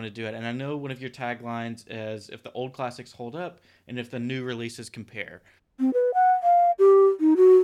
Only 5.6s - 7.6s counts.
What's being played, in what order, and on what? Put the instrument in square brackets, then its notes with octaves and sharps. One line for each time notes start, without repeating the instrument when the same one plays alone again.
[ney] C4
B4
F#5
F5
G4
D#4
F#4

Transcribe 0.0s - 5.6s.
to do it? And I know one of your taglines is if the old classics hold up and if the new releases compare.